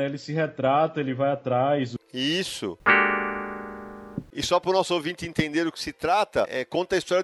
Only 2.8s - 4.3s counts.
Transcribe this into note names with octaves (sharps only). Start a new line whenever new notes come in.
G#3 A#3 D4 F#4 G4 A4